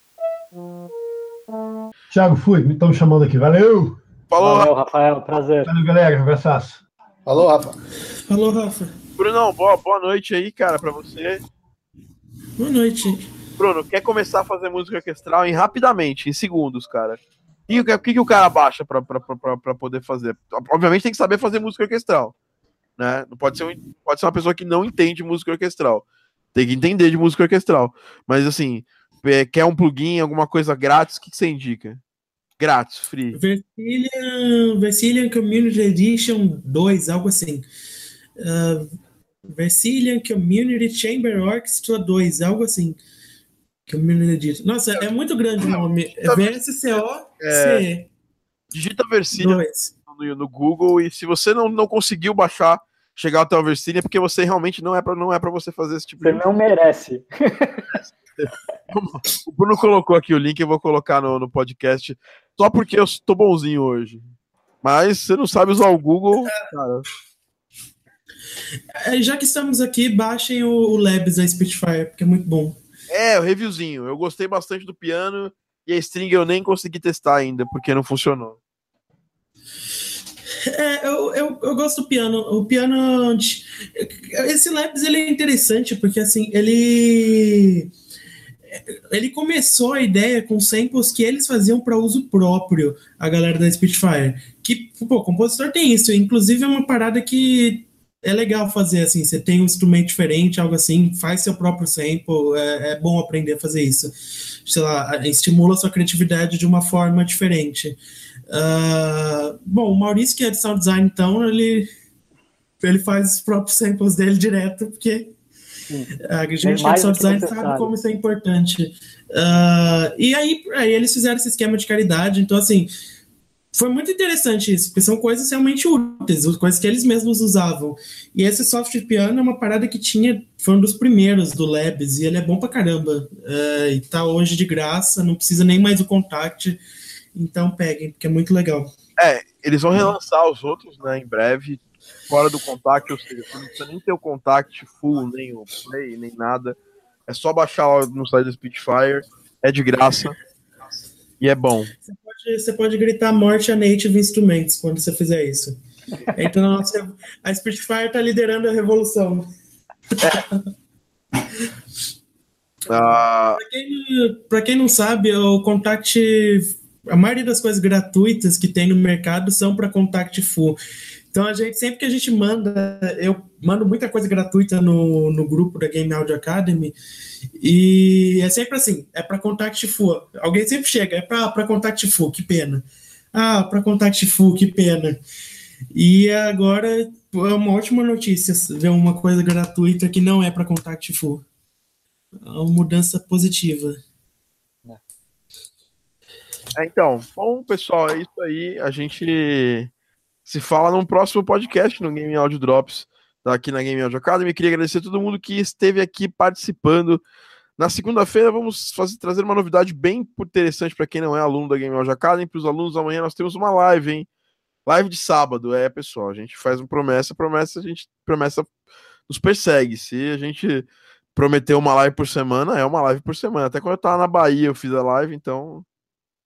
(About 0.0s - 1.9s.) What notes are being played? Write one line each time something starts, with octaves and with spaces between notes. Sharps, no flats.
E5
F3
A#4
A3